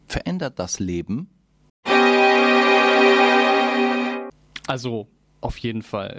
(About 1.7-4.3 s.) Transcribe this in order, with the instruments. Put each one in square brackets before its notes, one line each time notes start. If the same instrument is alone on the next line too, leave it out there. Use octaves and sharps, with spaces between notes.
[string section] B3 C#4 G4 C5 D#5 G5